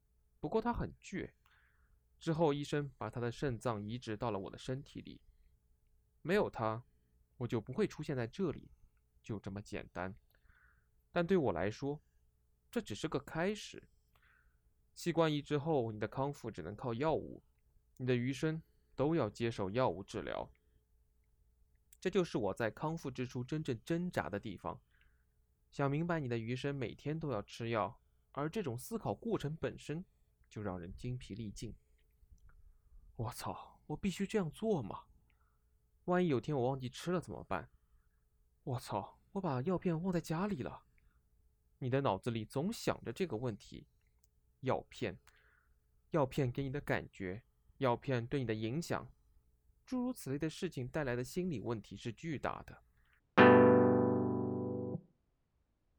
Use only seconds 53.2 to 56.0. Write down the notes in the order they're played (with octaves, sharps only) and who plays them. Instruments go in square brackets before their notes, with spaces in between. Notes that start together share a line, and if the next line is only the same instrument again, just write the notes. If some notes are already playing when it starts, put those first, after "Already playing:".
[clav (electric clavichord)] G2 B2 A3 B3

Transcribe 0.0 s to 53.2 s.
不过他很倔。之后，医生把他的肾脏移植到了我的身体里。没有他，我就不会出现在这里，就这么简单。但对我来说，这只是个开始。器官移植后，你的康复只能靠药物，你的余生都要接受药物治疗。这就是我在康复之初真正挣扎的地方。想明白你的余生每天都要吃药，而这种思考过程本身就让人精疲力尽。我操！我必须这样做吗？万一有天我忘记吃了怎么办？我操！我把药片忘在家里了。你的脑子里总想着这个问题：药片，药片给你的感觉，药片对你的影响。诸如此类的事情带来的心理问题是巨大的，